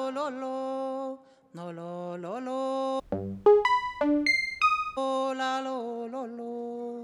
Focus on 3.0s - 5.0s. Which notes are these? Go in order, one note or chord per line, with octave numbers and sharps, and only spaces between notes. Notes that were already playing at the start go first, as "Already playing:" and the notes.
G2
G#4
B5
D4
C7
D#6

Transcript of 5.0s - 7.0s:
la, lo, lo, lo.